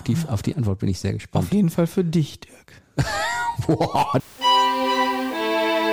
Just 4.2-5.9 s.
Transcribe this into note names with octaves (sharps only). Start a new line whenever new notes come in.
C4 G4 B5
B5
A3 E4 A4